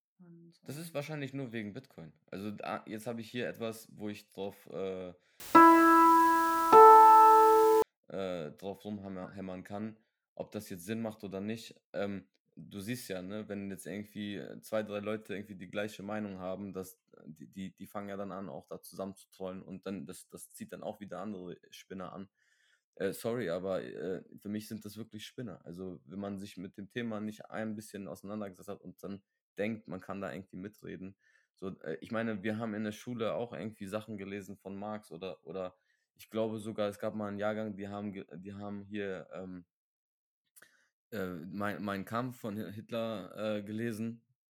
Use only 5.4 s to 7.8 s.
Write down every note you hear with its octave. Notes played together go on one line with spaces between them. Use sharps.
E4
A4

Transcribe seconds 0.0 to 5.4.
Und, Das ist ähm wahrscheinlich nur wegen Bitcoin. Also da, jetzt habe ich hier etwas, wo ich drauf, äh,